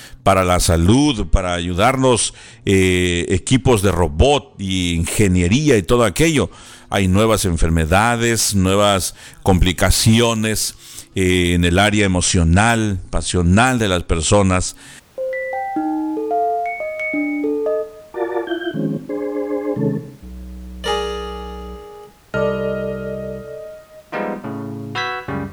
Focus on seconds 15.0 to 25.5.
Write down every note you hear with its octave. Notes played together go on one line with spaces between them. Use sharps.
C5
B6
G5
D#4
A4
F5
C#7
D#5
C#7
D4
A4
D#5
F4 F#4 A#4 D5 A5
E4 F4 G6
D#3 F3 G#3 C4 C#4
D4 G#4 C5
C3 D#3 G#3 C#4 A4
B1
G#4 A#4 D5
C2 A4 D5 D#5 F6
F3 G3 G#3 B3 D#4 F4
A2 C#3
F#4 B4 E6 G6 G#6 B6
C#2 F#2 C#3 G3